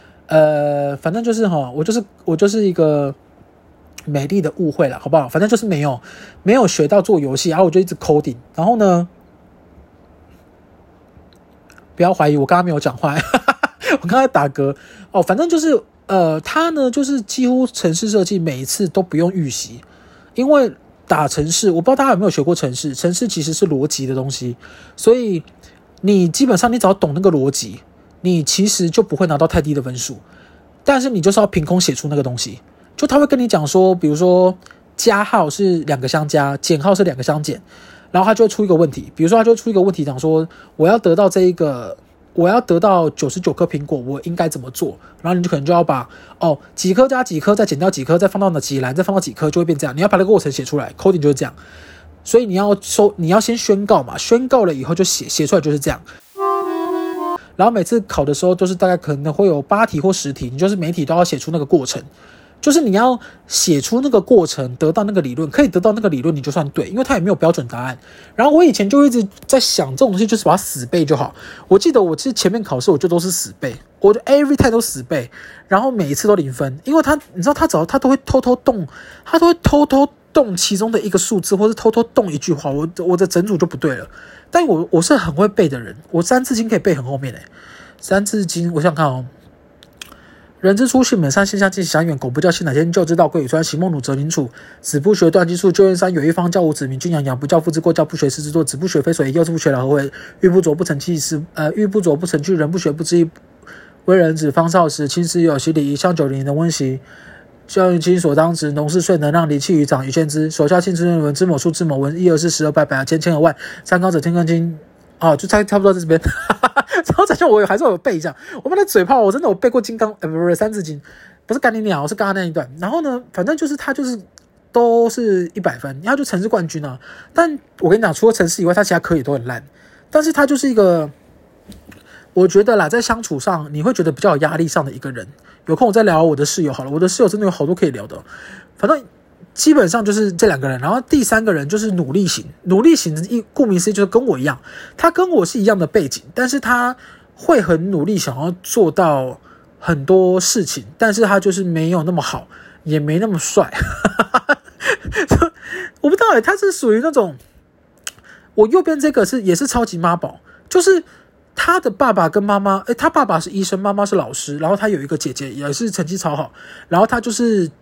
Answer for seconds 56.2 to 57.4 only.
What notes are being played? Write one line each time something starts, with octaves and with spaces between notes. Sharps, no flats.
F4 G4
E4 F#4
F4
E4 F#4
D#4 F4